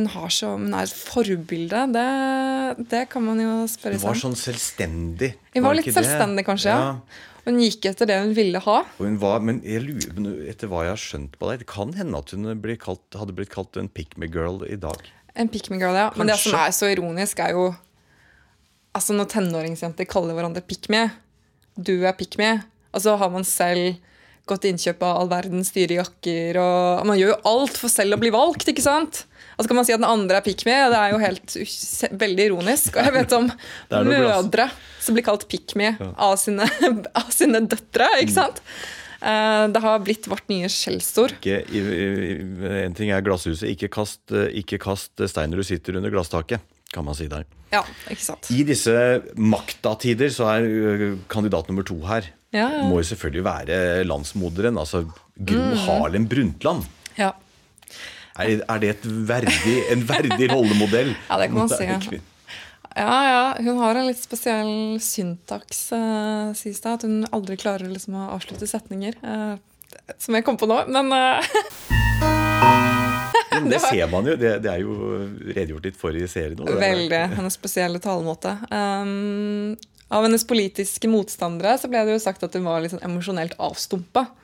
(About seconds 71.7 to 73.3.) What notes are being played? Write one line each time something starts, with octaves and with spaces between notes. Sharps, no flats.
A1 A3 A5 A#5
D#4 G4 B4 D#5
B2 A#5